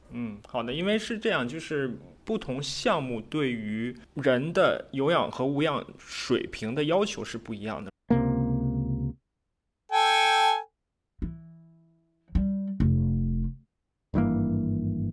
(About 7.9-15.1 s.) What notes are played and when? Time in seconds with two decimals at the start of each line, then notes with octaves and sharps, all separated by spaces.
8.10 C#2 C3 A#3
9.92 A4 G5 G#5
11.22 E3
12.35 G3
12.80 F1
14.14 G#1 G2 E3 A#3